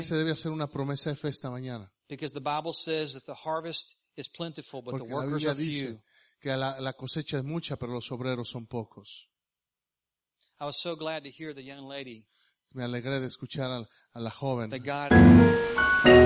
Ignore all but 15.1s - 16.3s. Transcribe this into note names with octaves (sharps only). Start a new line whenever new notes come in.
G1 A2 F3 B3 G#6
A#4
C#6 F#6
E1 F#4 C#5 D#5 A#6 F7